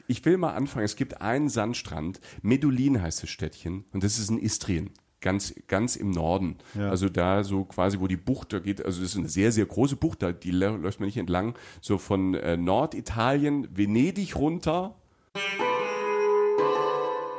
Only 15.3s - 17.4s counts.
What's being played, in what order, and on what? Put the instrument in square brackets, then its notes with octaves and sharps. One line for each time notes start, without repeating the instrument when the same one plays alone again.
[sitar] G3
[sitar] C3 [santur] A4 B4
[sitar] G#3
[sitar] D3 [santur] B4 C5 C#6
[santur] A4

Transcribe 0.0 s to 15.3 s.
Ich will mal anfangen, es gibt einen Sandstrand, Medulin heißt das Städtchen und das ist in Istrien ganz ganz im Norden. Ja. Also da so quasi, wo die Bucht da geht, also das ist eine sehr sehr große Bucht, da die läuft man nicht entlang, so von äh, Norditalien, Venedig runter